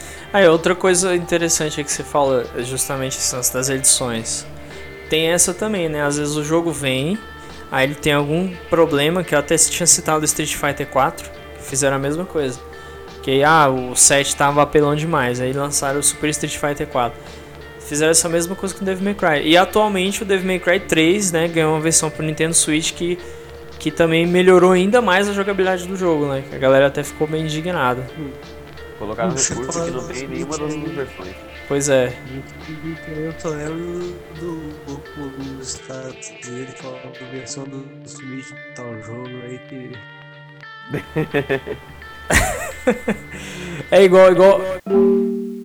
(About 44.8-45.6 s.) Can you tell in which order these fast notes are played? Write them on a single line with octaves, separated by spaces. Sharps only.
G3 G4 A#3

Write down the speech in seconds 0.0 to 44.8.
Aí, outra coisa interessante que você fala é justamente esse lance das edições. Tem essa também, né? Às vezes o jogo vem, aí ele tem algum problema, que eu até tinha citado do Street Fighter 4, que fizeram a mesma coisa. Que ah, o 7 tava apelão demais, aí lançaram o Super Street Fighter 4. Fizeram essa mesma coisa com o Devil May Cry. E atualmente o Devil May Cry 3, né, ganhou uma versão pro Nintendo Switch que, que também melhorou ainda mais a jogabilidade do jogo, né? A galera até ficou bem indignada. Colocaram recurso que não do tem nenhuma das duas versões. Pois é. Eu só lembro do grupo dos Estados Unidos falando a versão do Switch tal jogo aí que. É igual, igual,